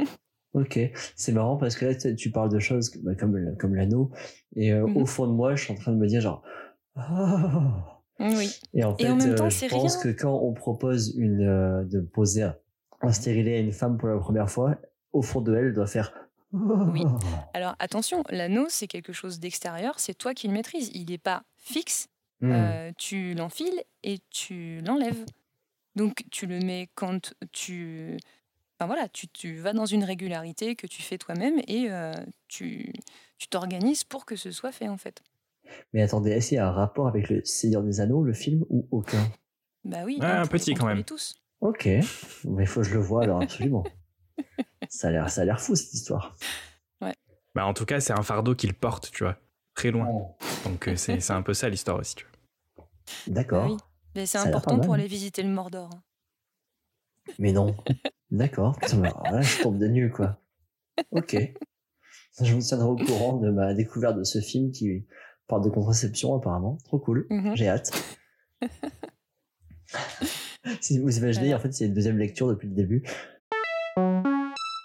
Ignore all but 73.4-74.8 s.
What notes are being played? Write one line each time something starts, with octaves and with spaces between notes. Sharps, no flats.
A4
E5
F#3
C#4
E6